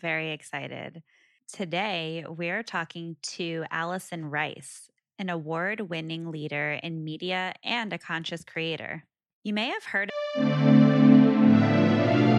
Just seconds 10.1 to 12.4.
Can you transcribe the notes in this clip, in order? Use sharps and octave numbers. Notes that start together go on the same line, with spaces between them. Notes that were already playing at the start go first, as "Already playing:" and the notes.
Already playing: D5
D3 A3 C4
D3 A3 C4
A2 F3 B3 D4 E5
B2 A3 D4 F5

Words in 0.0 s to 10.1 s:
very excited. Today we're talking to Alison Rice, an award winning leader in media and a conscious creator. You may have heard